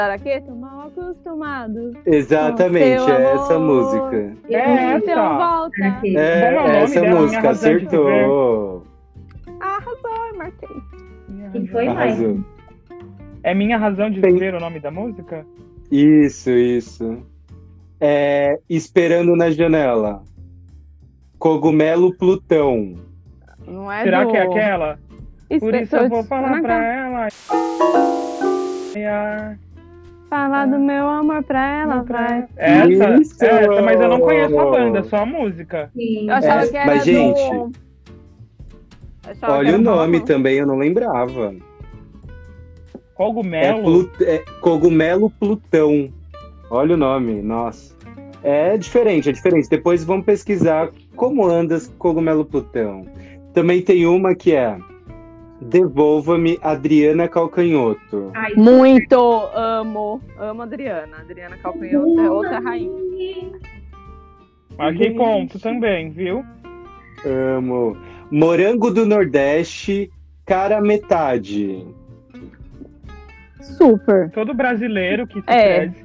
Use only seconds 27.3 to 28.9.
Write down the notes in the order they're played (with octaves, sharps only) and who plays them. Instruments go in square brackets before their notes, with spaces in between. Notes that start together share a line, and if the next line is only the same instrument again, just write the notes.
[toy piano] E4 A4 B4 F#5 G#5 D#6
E4 F4 D5 D#5 B5 C#6
C#4 E4 A4 B4 F5 C6
C#4 F#4 G#4